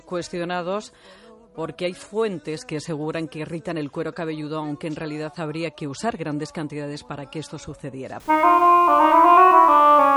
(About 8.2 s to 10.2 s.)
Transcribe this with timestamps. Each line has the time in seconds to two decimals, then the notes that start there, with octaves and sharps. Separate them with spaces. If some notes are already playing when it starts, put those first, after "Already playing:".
8.29 D#4
8.43 F4
8.60 F4
8.88 D4
9.00 D#4
9.12 E4
9.24 F4
9.37 F#4
9.52 E4
9.68 D4
9.99 C#4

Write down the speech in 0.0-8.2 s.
cuestionados porque hay fuentes que aseguran que irritan el cuero cabelludo, aunque en realidad habría que usar grandes cantidades para que esto sucediera.